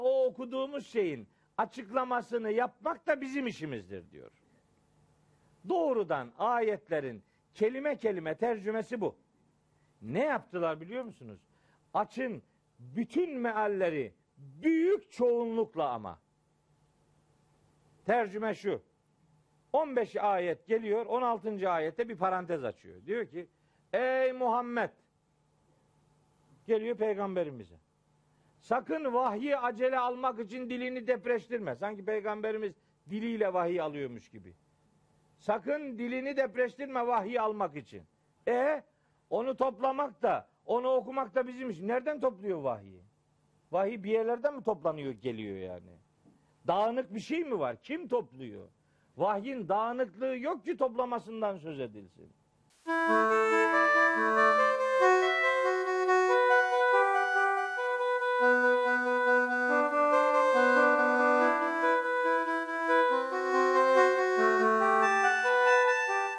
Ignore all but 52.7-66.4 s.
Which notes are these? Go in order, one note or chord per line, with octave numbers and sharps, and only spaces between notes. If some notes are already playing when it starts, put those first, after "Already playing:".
E4
A3
A4
E4
D5
E4
A3
D5
C5
C5
F#4
E5
C5
F#4
F#4
F#4
B4
F#5
B4
G4
F#5
G4
F#5
B4
B4
B4
B3
B4
B3
B4
B3
B3
D4
D4
C5
C5
B3
D4
B3
D4
E4
E4
B4
B4
E4
E4
E4
B4
C4
F#4
C4
C5
F#4
F#4
A3
A3
G4
A5
F#5
B4
A5
A5
G4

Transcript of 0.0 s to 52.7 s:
o okuduğumuz şeyin açıklamasını yapmak da bizim işimizdir diyor. Doğrudan ayetlerin kelime kelime tercümesi bu. Ne yaptılar biliyor musunuz? Açın bütün mealleri büyük çoğunlukla ama. Tercüme şu. 15 ayet geliyor. 16. ayette bir parantez açıyor. Diyor ki Ey Muhammed geliyor peygamberimize. Sakın vahyi acele almak için dilini depreştirme. Sanki peygamberimiz diliyle vahiy alıyormuş gibi. Sakın dilini depreştirme vahyi almak için. E onu toplamak da, onu okumak da bizim iş. Nereden topluyor vahyi? Vahiy bir yerlerden mi toplanıyor, geliyor yani? Dağınık bir şey mi var? Kim topluyor? Vahyin dağınıklığı yok ki toplamasından söz edilsin.